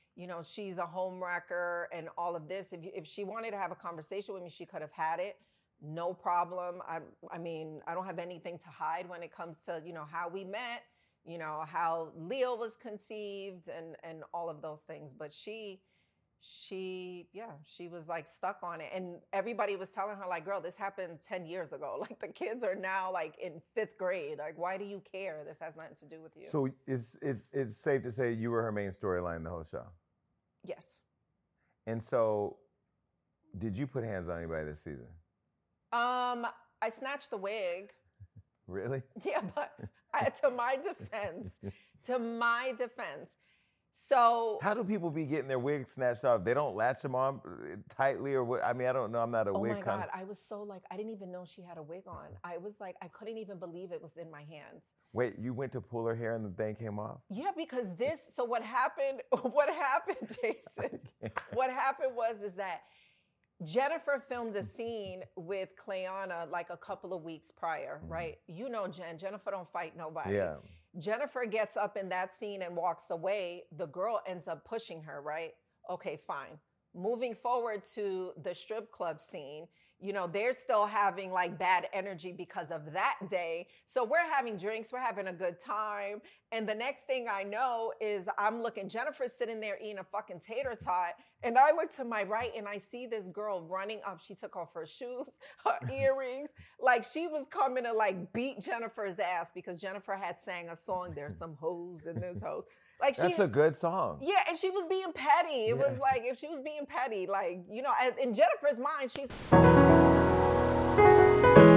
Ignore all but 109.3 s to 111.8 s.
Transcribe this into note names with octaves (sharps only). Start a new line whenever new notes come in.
E1 E2 B2 F#3 C#5
B4
C#4
E4
G#4
F#4
F#4
B4
E3 G#3 C#5